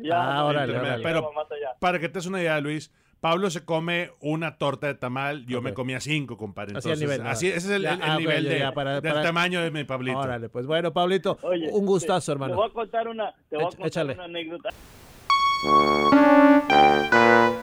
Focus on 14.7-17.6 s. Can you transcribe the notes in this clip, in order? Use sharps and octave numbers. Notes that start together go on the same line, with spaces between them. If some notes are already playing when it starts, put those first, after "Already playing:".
C#6
D2
C#4 D4
D2 G5
A#2 B4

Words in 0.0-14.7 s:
Ya, ah, Pero para que te des una idea, Luis, Pablo se come una torta de tamal, yo me comía cinco, compadre. Entonces, así, nivel, así ese es el, el, ah, nivel de, del tamaño de mi Pablito. Órale, pues bueno, Pablito, un gustazo, hermano. Te voy a contar una, te voy a contar una anécdota.